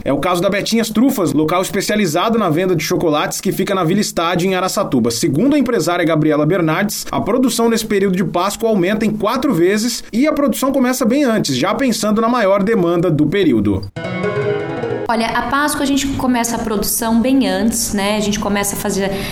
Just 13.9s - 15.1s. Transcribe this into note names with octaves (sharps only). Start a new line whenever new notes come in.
E3
F#3
G#3
C#3
D#3
E3
C#4
B3
A#3
G#3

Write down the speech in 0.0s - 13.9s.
É o caso da Betinhas Trufas, local especializado na venda de chocolates que fica na Vila Estádio, em Araçatuba. Segundo a empresária Gabriela Bernardes, a produção nesse período de Páscoa aumenta em quatro vezes e a produção começa bem antes, já pensando na maior demanda do período.